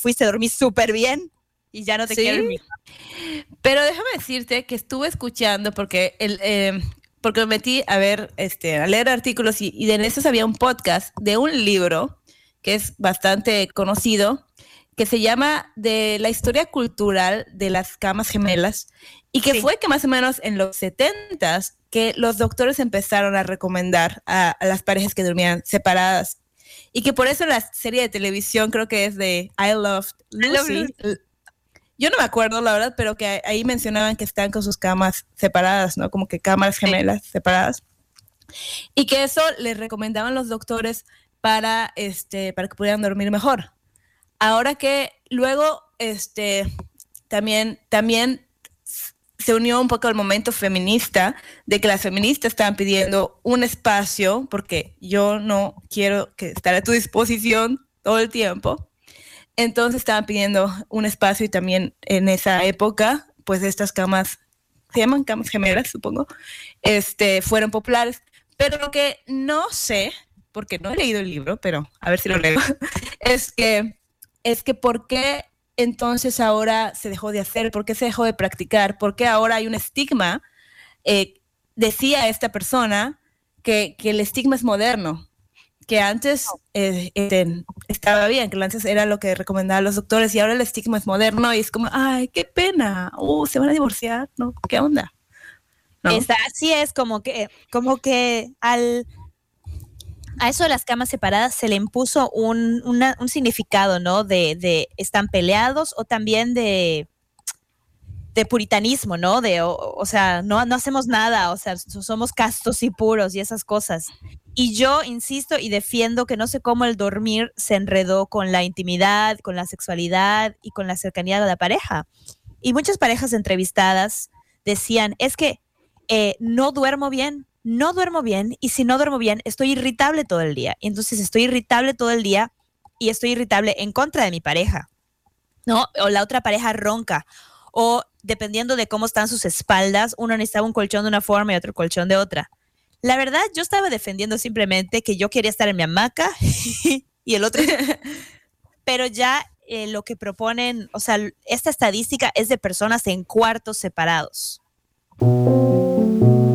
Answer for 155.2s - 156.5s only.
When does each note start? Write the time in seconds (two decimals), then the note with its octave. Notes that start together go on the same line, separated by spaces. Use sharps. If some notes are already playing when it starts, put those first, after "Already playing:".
155.21 B2
155.47 C4
155.71 F#3
155.97 A3
156.21 B2